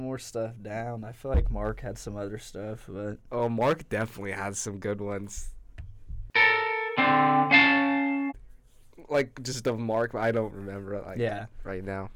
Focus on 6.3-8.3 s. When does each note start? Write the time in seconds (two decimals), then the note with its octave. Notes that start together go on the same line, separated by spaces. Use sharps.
6.36 A4 A#4
6.98 D3 C4
7.51 C#4 F5 A5